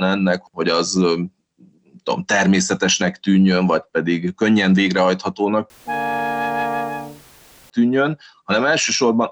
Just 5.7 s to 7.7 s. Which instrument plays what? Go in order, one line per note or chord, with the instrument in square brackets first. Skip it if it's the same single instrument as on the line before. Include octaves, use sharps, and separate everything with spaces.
[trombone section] D3 A#3 [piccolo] G#5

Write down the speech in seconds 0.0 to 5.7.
ennek, hogy az tudom, természetesnek tűnjön, vagy pedig könnyen végrehajthatónak